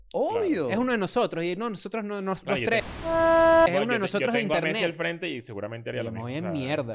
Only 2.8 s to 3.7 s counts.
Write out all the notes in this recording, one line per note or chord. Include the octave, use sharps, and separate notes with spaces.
E4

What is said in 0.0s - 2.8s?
Obvio. Es uno de nosotros. Y no, nosotros no, no- Claro, los tres.